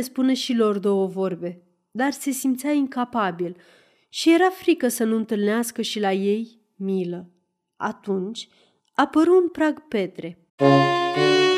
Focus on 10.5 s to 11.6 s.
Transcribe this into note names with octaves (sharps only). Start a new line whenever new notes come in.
C#3 F4
D3 F#4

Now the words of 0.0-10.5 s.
spună și lor două vorbe, dar se simțea incapabil– și era frică să nu întâlnească și la ei milă. Atunci apăru un prag Petre,